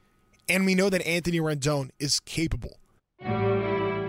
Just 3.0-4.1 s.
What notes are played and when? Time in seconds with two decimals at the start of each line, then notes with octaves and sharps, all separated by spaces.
3.22 A1 A2 G3 F#4
3.61 E4